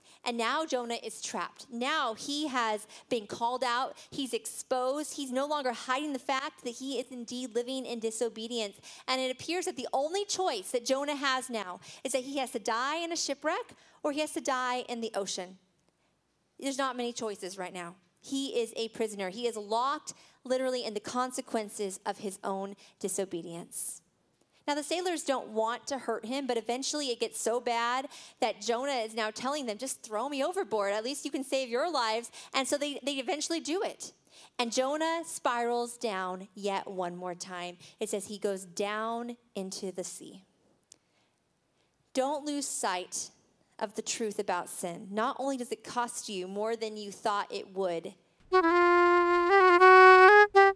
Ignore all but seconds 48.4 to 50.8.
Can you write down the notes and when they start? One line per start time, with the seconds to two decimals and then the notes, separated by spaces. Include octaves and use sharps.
48.52 F#4
48.62 E4
48.71 F4
49.50 G4
49.60 F#4
49.70 F4
49.79 F#4
50.29 G#4
50.55 G4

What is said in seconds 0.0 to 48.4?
and now Jonah is trapped. Now he has been called out. He's exposed. He's no longer hiding the fact that he is indeed living in disobedience. And it appears that the only choice that Jonah has now is that he has to die in a shipwreck or he has to die in the ocean. There's not many choices right now. He is a prisoner. He is locked literally in the consequences of his own disobedience. Now, the sailors don't want to hurt him, but eventually it gets so bad that Jonah is now telling them, just throw me overboard. At least you can save your lives. And so they, they eventually do it. And Jonah spirals down yet one more time. It says he goes down into the sea. Don't lose sight of the truth about sin. Not only does it cost you more than you thought it would,